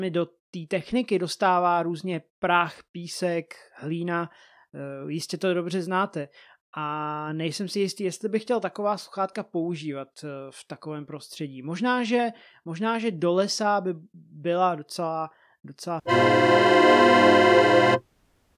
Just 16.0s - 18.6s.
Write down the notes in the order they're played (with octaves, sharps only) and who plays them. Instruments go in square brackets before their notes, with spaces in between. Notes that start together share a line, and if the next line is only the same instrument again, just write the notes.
[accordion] G#2 B2 F4 C5 B5 C6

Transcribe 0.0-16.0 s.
mi do té techniky dostává různě prach, písek, hlína, eh, jistě to dobře znáte. A nejsem si jistý, jestli bych chtěl taková sluchátka používat eh, v takovém prostředí. Možná, že, možná, že do lesa by byla docela, docela